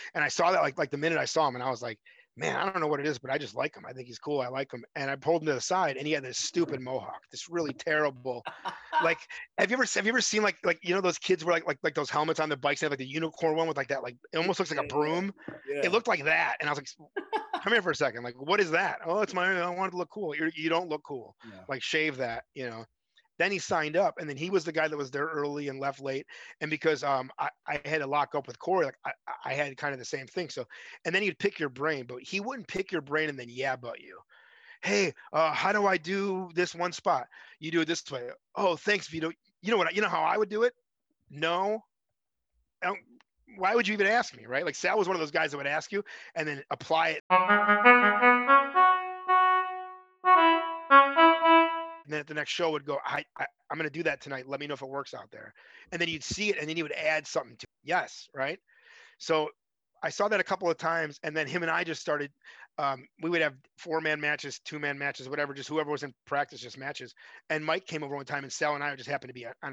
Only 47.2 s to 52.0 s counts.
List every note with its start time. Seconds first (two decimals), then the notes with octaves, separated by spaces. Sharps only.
47.30 F#3
47.49 G#3
47.67 G#3
47.85 B3
48.02 G#3
48.21 B3
48.48 C#4
48.75 F#4
49.28 F#4
50.25 F#4
50.36 E4
50.91 C#4
51.17 E4
51.43 E4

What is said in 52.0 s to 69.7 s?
and then at the next show would go, I, I, I'm going to do that tonight. Let me know if it works out there. And then you'd see it and then you would add something to it. Yes. Right. So I saw that a couple of times. And then him and I just started, um, we would have four man matches, two man matches, whatever, just whoever was in practice, just matches. And Mike came over one time and Sal and I just happened to be on